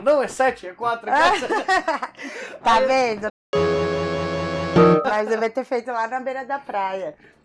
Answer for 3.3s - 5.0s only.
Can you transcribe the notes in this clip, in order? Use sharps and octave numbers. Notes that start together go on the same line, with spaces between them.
F2 E3 G#4 C#5
D#3 F3 D5 D#6 E6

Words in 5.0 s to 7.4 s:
Nós devemos ter feito lá na beira da praia.